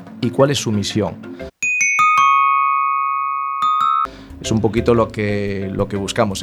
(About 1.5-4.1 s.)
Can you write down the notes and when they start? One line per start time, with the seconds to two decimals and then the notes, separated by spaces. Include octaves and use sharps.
1.63 D#7
1.81 C#7
1.99 D#6
2.18 C#6
3.62 D#6
3.81 E6